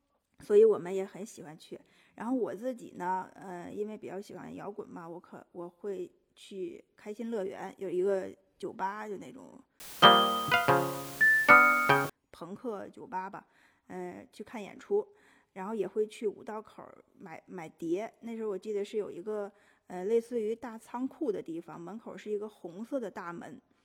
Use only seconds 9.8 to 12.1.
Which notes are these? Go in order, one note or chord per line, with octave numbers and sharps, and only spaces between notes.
F3 G3 A#3 D#6 G7
B4 F5
C#3 F3
A6
B3 D4 D#6 F6 C#7
C#3 G5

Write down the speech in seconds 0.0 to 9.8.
所以我们也很喜欢去。然后我自己呢，呃，因为比较喜欢摇滚嘛，我可我会去开心乐园，有一个酒吧，就那种